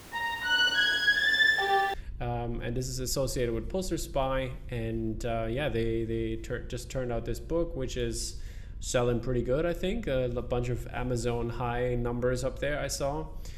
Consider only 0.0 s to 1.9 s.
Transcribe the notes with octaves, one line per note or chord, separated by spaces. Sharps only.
A#5
F#6
G#6
A6
G4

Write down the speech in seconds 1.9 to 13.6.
Um, and this is associated with Poster Spy, and uh, yeah, they they tur- just turned out this book, which is selling pretty good. I think a bunch of Amazon high numbers up there I saw,